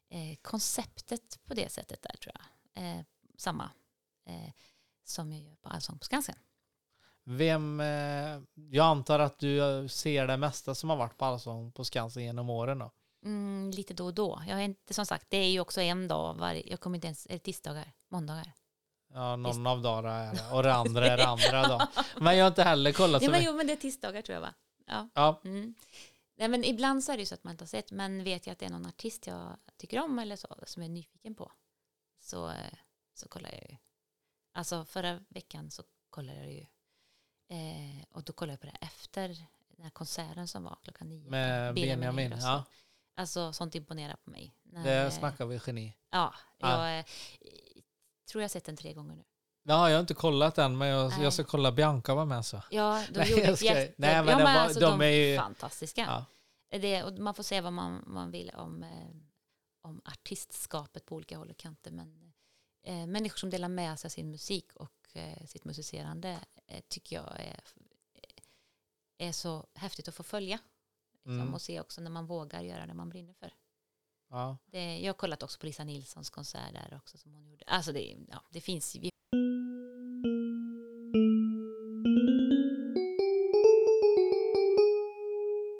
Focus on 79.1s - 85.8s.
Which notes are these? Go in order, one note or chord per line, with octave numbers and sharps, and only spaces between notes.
B3
A#3
A3
A#3
B3
C4
C4
C#4
F#4
G4
G#4
A4
A4
G#4
F#4
G4
G4
G#4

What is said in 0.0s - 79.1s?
konceptet på det sättet där tror jag. Eh, samma eh, som jag gör på Allsång på Skansen. Vem, eh, jag antar att du ser det mesta som har varit på Allsång på Skansen genom åren då? Mm, lite då och då. Jag har inte, som sagt, det är ju också en dag varje, jag kommer inte ens, är det tisdagar, måndagar? Ja, någon av dagarna är det. Och det andra är det andra då. Men jag har inte heller kollat Ja, så men, mycket. jo, men det är tisdagar tror jag va? Ja. Ja, Mm. Nej, men ibland så är det ju så att man inte har sett, men vet jag att det är någon artist jag tycker om eller så, som jag är nyfiken på, så, eh, så kollar jag ju. Alltså förra veckan så kollade jag ju, eh, och då kollade jag på det efter den här konserten som var klockan nio. med Benjamin. Ingrosso. Ja, Alltså sånt imponerar på mig. När, det eh, snackar vi geni. Ja, Ja. jag eh, tror jag sett den tre gånger nu. Ja, jag har inte kollat än, men jag, jag ska kolla Bianca var med så. Ja, de gjorde ett jätte... nej, men ja, men var- alltså, de de är ju- fantastiska. Ja. Det, och man får säga vad man, man vill om, eh, om artistskapet på olika håll och kanter. Men eh, människor som delar med sig av sin musik och eh, sitt musicerande eh, tycker jag är, är så häftigt att få följa. Liksom, Mm. Och se också när man vågar göra det man brinner för. Ja. Det, jag har kollat också på Lisa Nilssons konsert där också som hon gjorde. Alltså det, ja, det finns, vi